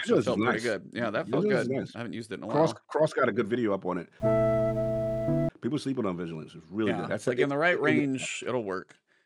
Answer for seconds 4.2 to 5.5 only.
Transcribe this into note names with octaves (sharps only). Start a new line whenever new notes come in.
B2 A3 E4 A4 E5
E5
D3 B3 E4